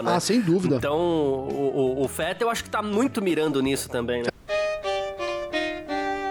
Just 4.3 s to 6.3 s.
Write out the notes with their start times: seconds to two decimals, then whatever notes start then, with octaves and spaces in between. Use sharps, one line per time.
4.49 G#4 D#5
4.84 G4 D5
5.19 F4 D5
5.53 D#4 F4
5.88 D4 G4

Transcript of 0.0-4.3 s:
né? Ah, sem dúvida. Então, o, o, o Vettel, eu acho que tá muito mirando nisso também, né?